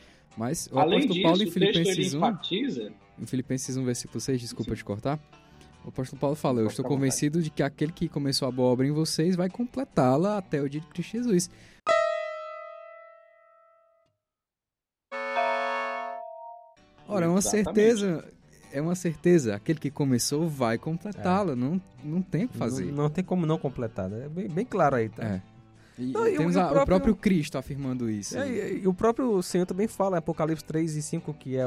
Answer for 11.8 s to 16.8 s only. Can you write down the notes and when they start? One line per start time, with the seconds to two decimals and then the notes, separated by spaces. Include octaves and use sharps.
11.87 D#5 E5 D#6
15.12 B3 A4 C#5
15.36 E5 F5 A#5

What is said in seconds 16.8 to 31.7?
Ora, é uma certeza. É uma certeza. Aquele que começou vai completá-la. Não, não tem o que fazer. Não, não tem como não completar, né? É bem, bem claro aí, tá? É. E Não, e o- temos e o a- o, próprio- próprio... Cristo afirmando isso. É, e, e o próprio Senhor também fala em Apocalipse 3 e 5, que é